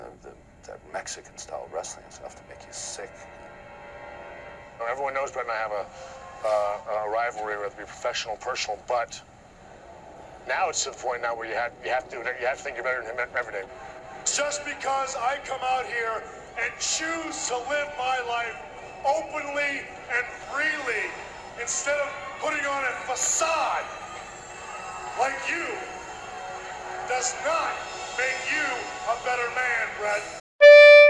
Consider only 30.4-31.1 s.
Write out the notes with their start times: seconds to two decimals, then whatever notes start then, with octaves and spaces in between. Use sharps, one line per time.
30.62 D5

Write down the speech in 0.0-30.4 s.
the, the, that Mexican style wrestling is enough to make you sick. Now, everyone knows Bret and I have a, uh, a rivalry, whether it be professional, personal, but now it's to the point now where you have, you have to you have to think you're better than him every day. Just because I come out here and choose to live my life openly and freely instead of putting on a facade like you does not make you a better man, Bret.